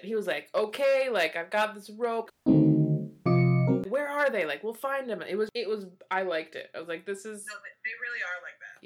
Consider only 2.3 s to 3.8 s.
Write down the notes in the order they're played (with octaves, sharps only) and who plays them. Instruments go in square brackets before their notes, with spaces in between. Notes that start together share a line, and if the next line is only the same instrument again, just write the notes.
[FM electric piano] D3 D#3 F#3 A3 C4 D#4
C3 F3 F4 D#5 D6 C#7
F#3 C4 A#4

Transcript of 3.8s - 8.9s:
Where are they? Like we'll find them." It was it was I liked it. I was like, "This is No, they, really are like that.